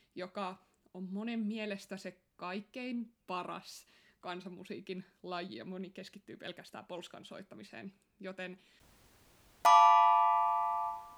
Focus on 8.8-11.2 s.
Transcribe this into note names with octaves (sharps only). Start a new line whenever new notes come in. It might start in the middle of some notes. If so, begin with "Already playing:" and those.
F5 A5 B5 D6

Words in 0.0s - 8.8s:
joka on monen mielestä se kaikkein paras kansanmusiikin laji ja moni keskittyy pelkästään polskan soittamiseen. Joten